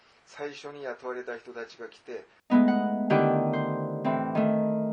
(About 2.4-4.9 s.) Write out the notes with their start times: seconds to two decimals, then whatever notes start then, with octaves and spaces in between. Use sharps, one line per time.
2.50 G#3 A3 B3 D#4
2.68 F#5
3.10 D3 D#3 E4 G4 F#5 D6
3.53 C5
4.04 A2 E3 C4
4.35 D#3 A3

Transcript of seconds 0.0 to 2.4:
最初に雇われた人たちが来て、